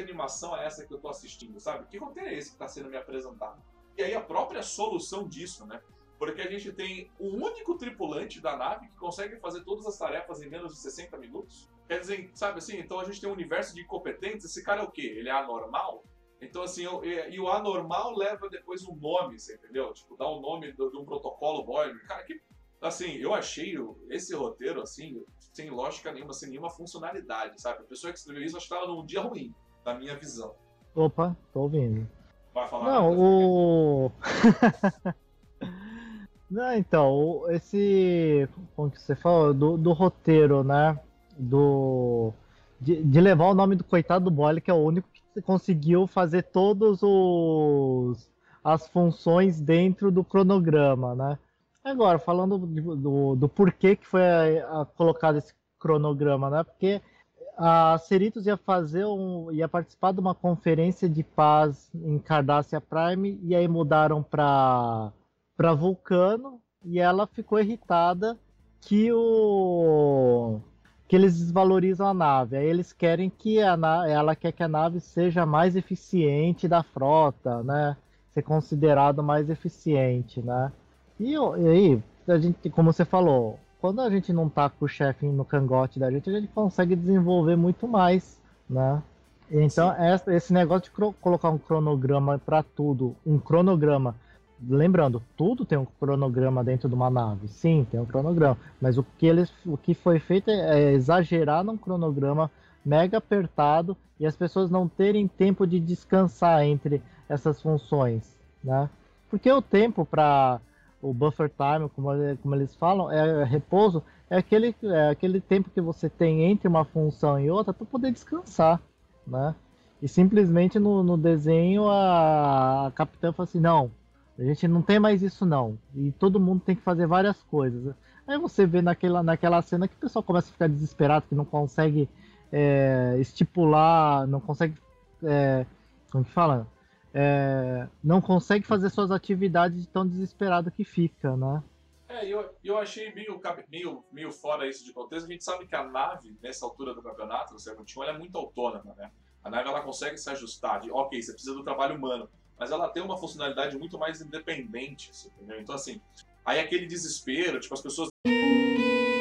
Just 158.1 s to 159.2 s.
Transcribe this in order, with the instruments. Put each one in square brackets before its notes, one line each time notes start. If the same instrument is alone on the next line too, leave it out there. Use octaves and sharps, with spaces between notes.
[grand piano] B3 [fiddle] A#4
[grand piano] C#4
B3
[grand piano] A#3 [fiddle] B4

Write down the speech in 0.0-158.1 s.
animação é essa que eu tô assistindo, sabe? Que roteiro é esse que tá sendo me apresentado? E aí a própria solução disso, né? Porque a gente tem o único tripulante da nave que consegue fazer todas as tarefas em menos de 60 minutos. Quer dizer, sabe assim, então a gente tem um universo de incompetentes, esse cara é o quê? Ele é anormal? Então, assim, eu, e, o anormal leva depois um nome, você entendeu? Tipo, dá o um nome de um protocolo Voyager. Cara, que. Assim, eu achei esse roteiro, assim, sem lógica nenhuma, sem nenhuma funcionalidade, sabe? A pessoa que escreveu isso, acho que estava num dia ruim, na minha visão. Opa, tô ouvindo. Vai falar Não, o. Não, então, esse. Como que você fala? Do, do roteiro, né? Do. De, de, levar o nome do coitado do Boyle, que é o único que conseguiu fazer todos os. as funções dentro do cronograma, né? Agora, falando do, do, do porquê que foi a, a, colocado esse cronograma, né? Porque a Cerritos ia fazer um, ia participar de uma conferência de paz em Cardassia Prime e aí mudaram para para Vulcano e ela ficou irritada que o que eles desvalorizam a nave. Aí eles querem que a ela quer que a nave seja mais eficiente da frota, né? Ser considerado mais eficiente, né? E, e aí, a gente, como você falou, quando a gente não tá com o chefe no cangote da gente, a gente consegue desenvolver muito mais, né? Então, essa, esse negócio de colocar um cronograma para tudo, um cronograma lembrando, tudo tem um cronograma dentro de uma nave. Sim, tem um cronograma. Mas o que, eles, o que foi feito é exagerar num cronograma mega apertado e as pessoas não terem tempo de descansar entre essas funções, né? Porque o tempo para o buffer time, como, como eles falam, é, é repouso, é aquele, é aquele tempo que você tem entre uma função e outra para poder descansar, né? E simplesmente no, no desenho a, a capitã fala assim, não, a gente não tem mais isso não. E todo mundo tem que fazer várias coisas. Aí você vê naquela, naquela cena que o pessoal começa a ficar desesperado, que não consegue é, estipular, não consegue. É, como que fala? É, não consegue fazer suas atividades de tão desesperado que fica, né? É, eu, eu achei meio, meio, meio fora isso de contexto. A gente sabe que a nave, nessa altura do campeonato, ela é muito autônoma, né? A nave ela consegue se ajustar de, ok, você precisa do trabalho humano, mas ela tem uma funcionalidade muito mais independente, assim, entendeu? Então, assim, aí aquele desespero, tipo, as pessoas